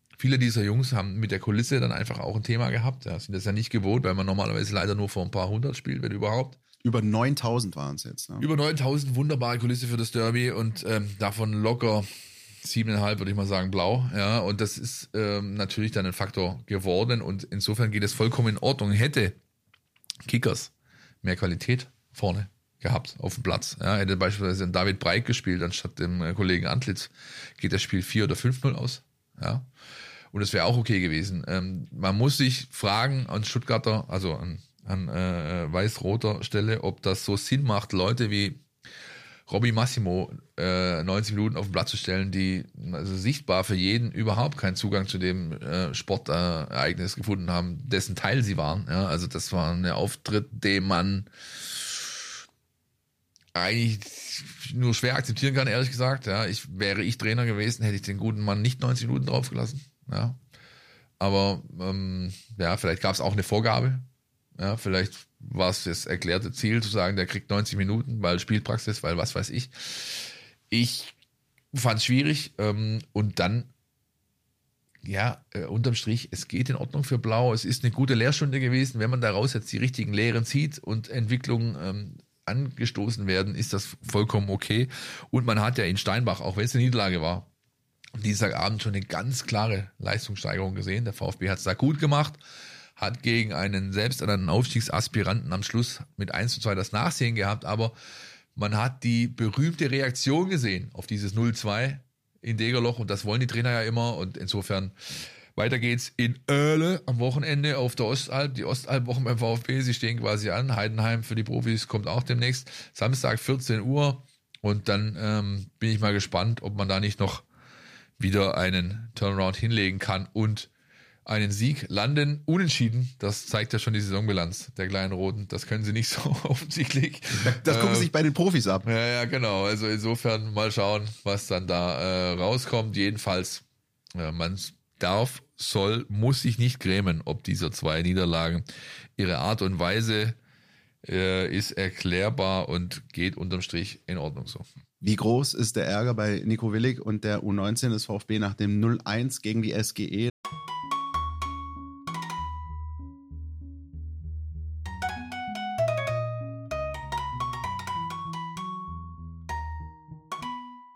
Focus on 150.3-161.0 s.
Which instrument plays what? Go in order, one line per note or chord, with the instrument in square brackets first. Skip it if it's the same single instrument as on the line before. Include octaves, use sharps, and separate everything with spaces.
[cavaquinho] C#6
[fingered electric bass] D#3
[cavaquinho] B5
[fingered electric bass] C#4
[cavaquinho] C#6
[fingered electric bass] D#2 [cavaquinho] C#6
[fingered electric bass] C#4 [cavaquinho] C#6
[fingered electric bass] C#4
[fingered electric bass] E3 [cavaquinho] C#6
[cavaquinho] B5
A#5
B5
[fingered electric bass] D#2
D#2
C#4
D#2
C#4
D#2
D#2
D#2
[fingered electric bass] F#2 [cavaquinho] A#5
[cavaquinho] F#5
G#5
[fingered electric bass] B3
[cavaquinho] F#5
[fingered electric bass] G#3
[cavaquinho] F#5
[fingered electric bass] A#2 [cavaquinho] E5
[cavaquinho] D#5
C#5
[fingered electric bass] A#2 [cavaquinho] D#5
[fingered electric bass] C#4
[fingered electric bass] C#2 [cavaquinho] D#5
[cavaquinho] A#5
[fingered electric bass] C#2
[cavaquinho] A#5
B5
[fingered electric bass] B2
[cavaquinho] C#6
A#5
[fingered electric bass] F#2 [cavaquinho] B5
[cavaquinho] A#5
B5
[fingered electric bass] E3
[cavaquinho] C#6
[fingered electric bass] E3
[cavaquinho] B5
[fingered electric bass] F#3 [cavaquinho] C#6
[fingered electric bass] E2
E2
[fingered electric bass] D#2 [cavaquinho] A#5
[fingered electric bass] D#3
D#3
[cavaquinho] C#6
[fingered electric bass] B3 [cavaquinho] B5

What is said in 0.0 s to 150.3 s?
Viele dieser Jungs haben mit der Kulisse dann einfach auch ein Thema gehabt. Ja, sind das ja nicht gewohnt, weil man normalerweise leider nur vor ein paar hundert spielt, wenn überhaupt. Über 9000 waren es jetzt. Ne? Über 9000, wunderbare Kulisse für das Derby und ähm, davon locker siebeneinhalb, würde ich mal sagen, blau. Ja, und das ist ähm, natürlich dann ein Faktor geworden und insofern geht es vollkommen in Ordnung. Hätte Kickers mehr Qualität vorne gehabt auf dem Platz. Ja, hätte beispielsweise David Breit gespielt, anstatt dem äh, Kollegen Antlitz, geht das Spiel 4 oder 5-0 aus. Ja. Und das wäre auch okay gewesen. Ähm, man muss sich fragen an Stuttgarter, also an, an äh, weiß-roter Stelle, ob das so Sinn macht, Leute wie Robby Massimo äh, 90 Minuten auf den Platz zu stellen, die also sichtbar für jeden überhaupt keinen Zugang zu dem äh, Sportereignis gefunden haben, dessen Teil sie waren. Ja, also das war ein Auftritt, den man eigentlich nur schwer akzeptieren kann, ehrlich gesagt. Ja, ich wäre ich Trainer gewesen, hätte ich den guten Mann nicht 90 Minuten draufgelassen. Ja, aber ähm, ja, vielleicht gab es auch eine Vorgabe. Ja, vielleicht war es das erklärte Ziel zu sagen, der kriegt 90 Minuten, weil Spielpraxis, weil was weiß ich. Ich fand es schwierig ähm, und dann ja, äh, unterm Strich, es geht in Ordnung für Blau. Es ist eine gute Lehrstunde gewesen, wenn man daraus jetzt die richtigen Lehren zieht und Entwicklung ähm, angestoßen werden, ist das vollkommen okay. Und man hat ja in Steinbach, auch wenn es eine Niederlage war, Dienstagabend schon eine ganz klare Leistungssteigerung gesehen. Der VfB hat es da gut gemacht, hat gegen einen selbsternannten Aufstiegsaspiranten am Schluss mit 1 zu 2 das Nachsehen gehabt, aber man hat die berühmte Reaktion gesehen auf dieses 0-2 in Degerloch und das wollen die Trainer ja immer und insofern weiter geht's in Öhle am Wochenende auf der Ostalb. Die Ostalb-Wochen beim VfB, sie stehen quasi an. Heidenheim für die Profis kommt auch demnächst. Samstag 14 Uhr. Und dann ähm, bin ich mal gespannt, ob man da nicht noch wieder einen Turnaround hinlegen kann und einen Sieg landen. Unentschieden, das zeigt ja schon die Saisonbilanz der kleinen Roten. Das können sie nicht so offensichtlich. Das gucken äh, sich bei den Profis ab. Ja, ja, genau. Also insofern mal schauen, was dann da äh, rauskommt. Jedenfalls, äh, man darf, soll, muss sich nicht grämen, ob dieser zwei Niederlagen. Ihre Art und Weise äh, ist erklärbar und geht unterm Strich in Ordnung so. Wie groß ist der Ärger bei Nico Willig und der U19 des VfB nach dem 0-1 gegen die SGE?